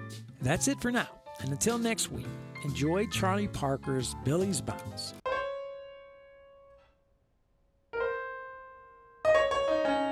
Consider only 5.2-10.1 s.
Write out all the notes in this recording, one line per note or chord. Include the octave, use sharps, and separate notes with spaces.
C5
C#5
A#4
C5
D#5
C#5
C#5
D#4
C#4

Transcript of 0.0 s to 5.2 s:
That's it for now. And until next week, enjoy Charlie Parker's Billie's Bounce.